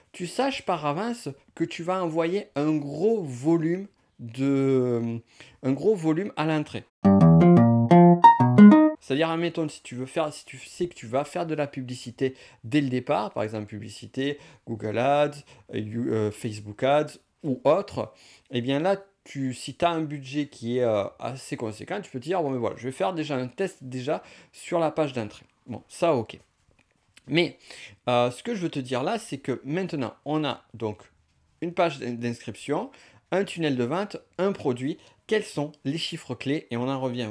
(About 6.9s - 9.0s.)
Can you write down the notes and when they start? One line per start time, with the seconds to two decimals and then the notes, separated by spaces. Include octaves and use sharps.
7.05 G2
7.21 E2
7.41 F3
7.57 A#2
7.91 F3
8.24 A#5
8.40 B2
8.58 G#3
8.71 D#4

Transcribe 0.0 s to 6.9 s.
tu saches par avance que tu vas envoyer un gros volume de un gros volume à l'entrée.